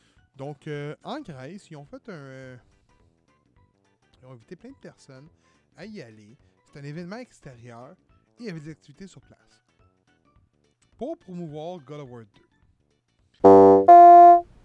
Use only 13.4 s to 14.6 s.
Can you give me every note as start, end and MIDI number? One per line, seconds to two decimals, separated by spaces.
13.44 13.79 43
13.88 14.34 65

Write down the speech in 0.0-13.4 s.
Donc, euh, en Grèce, ils ont fait un. ils ont invité plein de personnes à y aller. C'est un événement extérieur et il y avait des activités sur place. Pour promouvoir God of War 2,